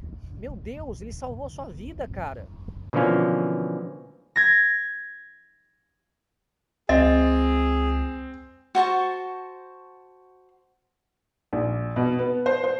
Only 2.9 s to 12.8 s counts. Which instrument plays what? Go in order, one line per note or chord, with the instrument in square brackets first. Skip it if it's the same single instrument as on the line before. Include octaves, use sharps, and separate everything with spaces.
[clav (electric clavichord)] B2 D3 E3 F3 A#3 C#4
[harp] G#6 A#6
[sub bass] C#2 [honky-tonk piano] C4 [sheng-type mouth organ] G#4 [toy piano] D#5
[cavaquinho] F#4 C5 A5 C#6
[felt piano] A#1
B2
B3
C5
C5